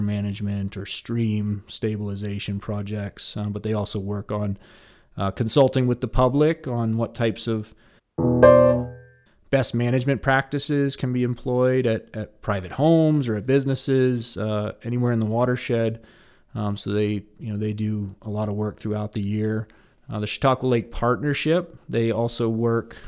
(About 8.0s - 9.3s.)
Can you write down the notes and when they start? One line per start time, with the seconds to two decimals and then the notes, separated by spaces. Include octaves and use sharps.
8.18 E2 B2
8.43 C5 D5